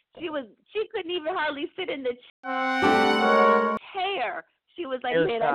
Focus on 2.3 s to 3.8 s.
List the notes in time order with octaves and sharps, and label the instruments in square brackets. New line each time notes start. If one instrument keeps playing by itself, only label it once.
[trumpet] C4 [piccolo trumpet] F#5
[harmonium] G3 [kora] A3 D4 G4
[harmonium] G#3 A#4 [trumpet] C#5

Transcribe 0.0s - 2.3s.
She was she couldn't even hardly sit in the